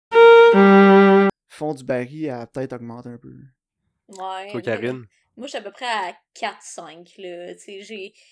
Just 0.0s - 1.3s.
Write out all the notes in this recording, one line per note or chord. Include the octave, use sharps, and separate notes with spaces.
A#4
G3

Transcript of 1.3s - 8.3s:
fond du baril a peut-être augmenté un peu. Ouais. Toi, moi, Karine? Moi, je suis à peu près à 4-5, là. Tu sais, j'ai,